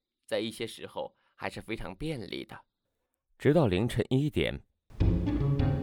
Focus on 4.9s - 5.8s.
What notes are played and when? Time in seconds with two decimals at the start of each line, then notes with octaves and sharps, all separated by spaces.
5.00 A1 F2 G#2 F3
5.27 A1 C#4 D4
5.40 C#3
5.59 D#2 G#2 C#3 C4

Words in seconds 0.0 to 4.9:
在一些时候还是非常便利的。直到凌晨一点，